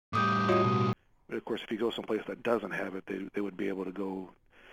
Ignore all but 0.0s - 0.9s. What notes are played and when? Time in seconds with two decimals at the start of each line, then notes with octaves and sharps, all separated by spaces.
0.13 A2 G3 D6 D#6 G6
0.49 F4 F#4 C#5 D#5 D#6
0.64 B2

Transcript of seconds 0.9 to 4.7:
But of course, if you go someplace that doesn't have it, they they would be able to go